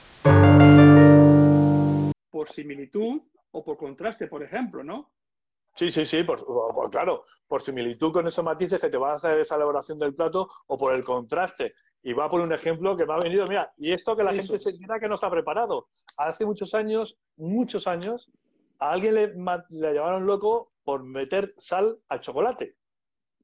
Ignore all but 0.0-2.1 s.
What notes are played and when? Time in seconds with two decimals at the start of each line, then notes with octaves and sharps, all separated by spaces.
0.25 G1 G2 D3 C#5
0.43 F5
0.60 F5
0.78 D5
0.96 A#4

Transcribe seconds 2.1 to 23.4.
por similitud o por contraste, por ejemplo, ¿no? Sí, sí, sí, por, por- claro, por similitud con esos matices que te va a hacer esa elaboración del plato o por el contraste. Y va por un ejemplo que me ha venido, mira, y esto que la Eso. gente se dirá que no está preparado. Hace muchos años, muchos años, a alguien le, le llamaron loco por meter sal al chocolate.